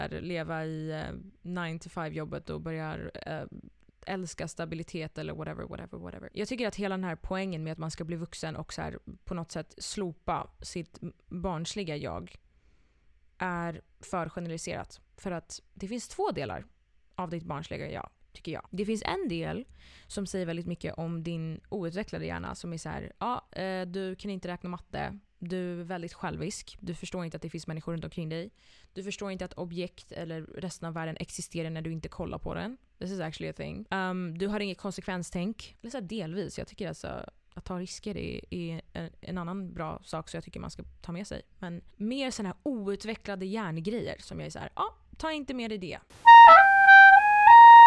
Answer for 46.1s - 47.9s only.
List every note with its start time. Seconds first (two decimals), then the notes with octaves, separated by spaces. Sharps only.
46.27 A#5
46.48 E5
46.57 G5
46.86 G5
47.12 G5
47.16 G#5
47.47 A#5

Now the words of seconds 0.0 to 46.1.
här, leva i eh, 9 to 5 jobbet och börjar eh, älska stabilitet eller whatever, whatever, whatever. Jag tycker att hela den här poängen med att man ska bli vuxen och så här, på något sätt slopa sitt barnsliga jag är för generaliserat. För att det finns två delar av ditt barnsliga jag, tycker jag. Det finns en del som säger väldigt mycket om din outvecklade hjärna som är så här, ja, eh, du kan inte räkna matte, du är väldigt självisk. Du förstår inte att det finns människor runt omkring dig. Du förstår inte att objekt eller resten av världen existerar när du inte kollar på den. This is actually a thing. Um, du har inget konsekvenstänk. Eller så delvis. Jag tycker alltså att ta risker är, är en, en, annan bra sak som jag tycker man ska ta med sig. Men mer sådana här outvecklade hjärngrejer som jag är såhär, ja, ah, ta inte med dig det